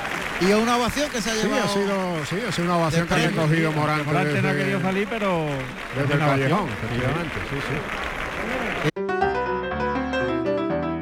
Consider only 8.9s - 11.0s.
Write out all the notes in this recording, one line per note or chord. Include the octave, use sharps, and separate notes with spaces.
G3
F#4
C2 G4
B4
F#3 B4
C5
D2
B4
C4
C5
B2
E4
G3 D4
E4
E2 D4
E4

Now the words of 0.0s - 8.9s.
y una ovación que se ha Sí, llevado. ha sido, sí, ha sido una ovación que ha recogido Morante, Morante no ha querido salir, pero desde el callejón, efectivamente, sí, sí.